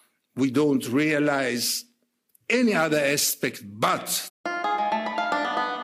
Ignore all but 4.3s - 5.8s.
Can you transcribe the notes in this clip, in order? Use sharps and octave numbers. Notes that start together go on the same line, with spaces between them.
F4
G#4
G#3
A3
B5
F5
D4
B3
B3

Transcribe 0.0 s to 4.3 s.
We don't realize any other aspect but